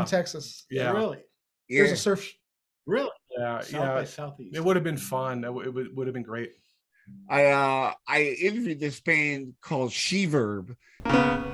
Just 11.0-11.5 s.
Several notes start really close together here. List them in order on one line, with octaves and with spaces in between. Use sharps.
A#3 C#3 B3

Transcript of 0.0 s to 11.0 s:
in Texas. yeah, Really? There's a surf. Really? yeah, South yeah. by Southeast. It would have been fun. It would, it would, would have been great. I uh I interviewed this band called Sheverb,